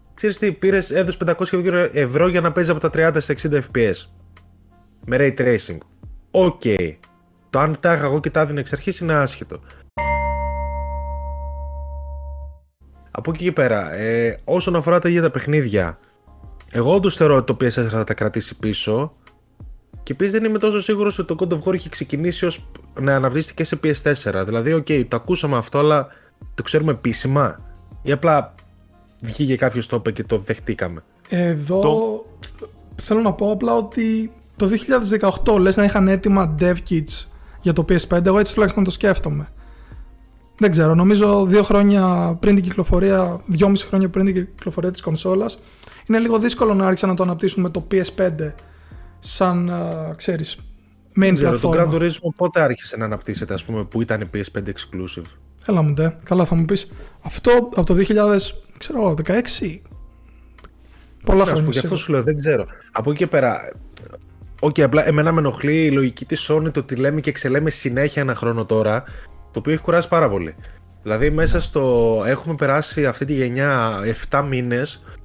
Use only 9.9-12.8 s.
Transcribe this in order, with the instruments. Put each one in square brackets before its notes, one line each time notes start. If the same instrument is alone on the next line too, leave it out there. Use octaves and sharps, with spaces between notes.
[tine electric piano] C#2 D5 A#5 C7